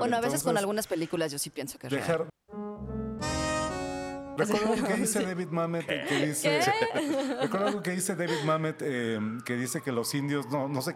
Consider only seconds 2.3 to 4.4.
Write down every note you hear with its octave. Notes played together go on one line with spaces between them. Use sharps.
G#3
C2 A3
F1 D2 C4 D#4 D#5
C#4 F#4